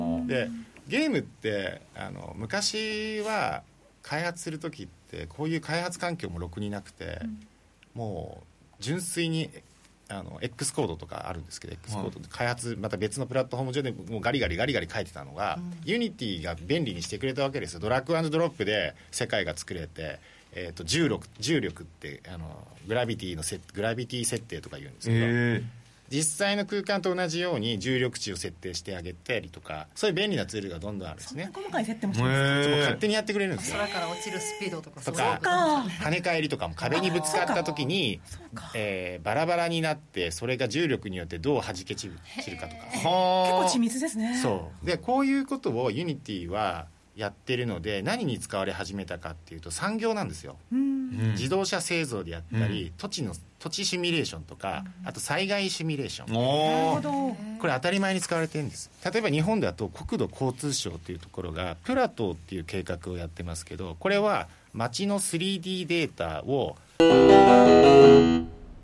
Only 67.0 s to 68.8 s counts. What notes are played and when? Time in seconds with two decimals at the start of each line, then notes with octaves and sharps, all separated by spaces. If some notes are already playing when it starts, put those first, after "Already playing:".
Already playing: E3
67.10 C2
67.29 G3
67.47 B2
67.66 E2
67.83 C#3
68.02 E2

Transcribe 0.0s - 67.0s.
で、ゲームってあの昔は開発する時ってこういう開発環境もろくになくて、うん、もう純粋に あの X コードとかあるんですけど X コードで開発また別のプラットフォーム上でもうガリガリガリガリ書いてたのが、うん、ユニティが便利にしてくれたわけですよ。ドラッグドロップで世界が作れて、えーと、重力重力ってあのグラビティのせグラビティ設定とか言うんですけど、えー実際の空間と同じように重力値を設定してあげたりとかそういう便利なツールがどんどんあるんですね。細かい設定もしてます。勝手にやってくれるんですよ。空から落ちるスピードとか。とか跳ね返りとかも壁にぶつかった時に、えー、バラバラになってそれが重力によってどう弾け散るかとか。結構緻密ですね。そう。でこういうことをユニティはやってるので何に使われ始めたかっていうと産業なんですよ、自動車製造であったり、うん、土地の土地シミュレーションとか、あと災害シミュレーションなるほどこれ当たり前に使われてるんです例えば日本だと国土交通省っていうところがプラトーっていう計画をやってますけどこれは街の 3D データを